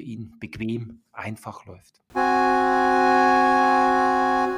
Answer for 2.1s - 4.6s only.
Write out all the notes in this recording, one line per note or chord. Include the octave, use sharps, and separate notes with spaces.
C4 F#4 G#5